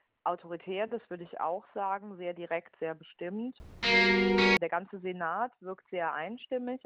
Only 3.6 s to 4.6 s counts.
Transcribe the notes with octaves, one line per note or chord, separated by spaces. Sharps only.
G3 A#3 B3 F#4 A#4
C#4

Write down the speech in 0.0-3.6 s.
autoritär, das würde ich auch sagen, sehr direkt, sehr bestimmt.